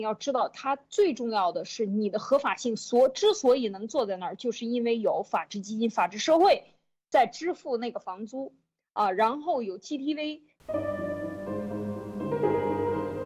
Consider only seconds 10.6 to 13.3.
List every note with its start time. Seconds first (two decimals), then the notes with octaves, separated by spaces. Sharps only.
10.69 D#5
10.73 G2 D5
10.98 F3
11.22 G2
11.47 G#2 C5
11.71 G#2
11.95 G3
12.20 D3 C5
12.31 A#4
12.43 G2 G#4
12.54 A#4
12.69 G2
12.87 A#4
12.93 D#3 C5